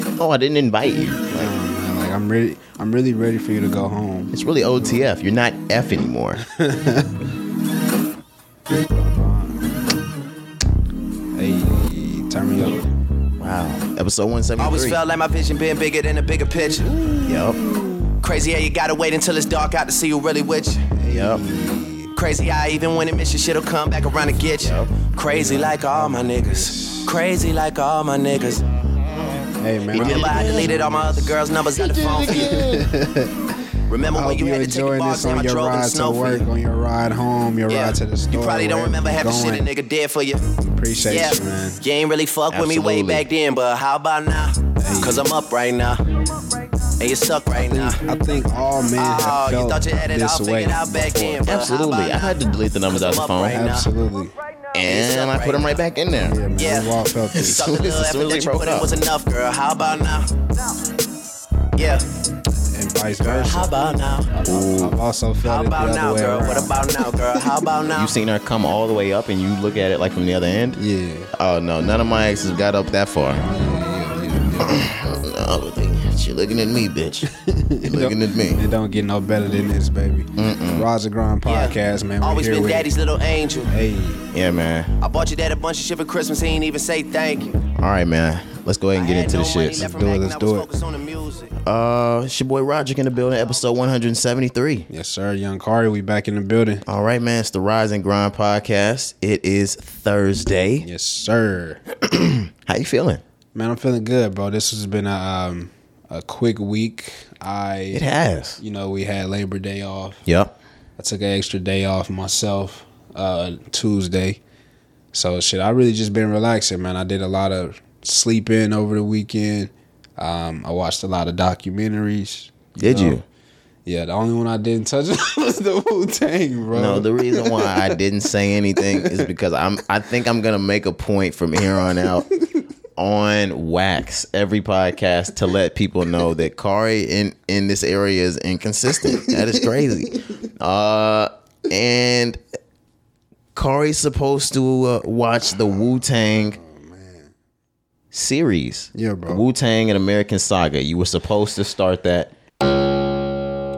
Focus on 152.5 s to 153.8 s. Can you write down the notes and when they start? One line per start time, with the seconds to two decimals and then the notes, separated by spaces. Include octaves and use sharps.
152.61 C#2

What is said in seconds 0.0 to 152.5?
Oh, I didn't invite you. Like, man, like I'm ready. I'm really ready for you to go home. it's really OTF. You're not F anymore. Hey, turn me up. Wow. Episode Always felt like my vision being bigger than a bigger picture. Yup. Crazy how you gotta wait until it's dark out to see who really with you. Yup. Crazy how even when it miss you, shit'll come back around to get you. Crazy like all my niggas. Crazy like all my niggas. Hey man, I Remember I deleted all my other girls' numbers out the phone for you. Remember when you you had to take enjoying the this box and I on your drove in the ride to snow for work, you. on your ride home, your Yeah. ride to the store. You probably don't remember you half the shit a nigga did for you. Appreciate Yeah, you, man. you ain't really fuck with me way back then, but how about now? Cause I'm up right now. And you suck right now. I think all men have Oh, you felt thought you had it all this way. out back then, but Absolutely. how I had to delete the numbers out of the phone. right now. Absolutely. And I put them right back in there. Yeah, man. Yeah. We've all felt this. Thought the little As soon effort as that we you broke put in up. was enough, girl. How about now? Yeah. and vice versa. How about now? I've also How felt it the about other now, way girl? around. What about now, girl? How about now? You seen her come all the way up and you look at it like from the other end? Yeah. Oh no, none of my exes got up that far. yeah, yeah, no, but they, she looking at me, bitch. You yeah. looking at me. It don't get no better than this, baby. Roger Grind Yeah. podcast, man. We're Always here been with daddy's little angel. Hey, Yeah, man. I bought you that a bunch of shit for Christmas. He ain't even say thank you. All right, man. Let's go ahead and get into the no money shits. left from do it, let's do it. focused on the music. Uh, it's your boy Roger in the building, episode 173. yes, sir. Young Cari, we back in the building. All right, man. It's the Rise and Grind podcast. It is Thursday. Yes, sir. How you feeling? Man, I'm feeling good, bro. This has been a um a quick week. I It has. you know, we had Labor Day off. Yep. I took an extra day off myself uh, Tuesday. So shit, I really just been relaxing, man. I did a lot of sleeping over the weekend. Um, I watched a lot of documentaries. Did know. you? Yeah, the only one I didn't touch was the Wu Tang, bro. No, the reason why I didn't say anything is because I'm. I think I'm gonna make a point from here on out on wax every podcast to let people know that Cari in in this area is inconsistent. That is crazy. Uh, and Cari's supposed to uh, watch the Wu Tang series. Yeah, bro. Wu Tang and American Saga. You were supposed to start that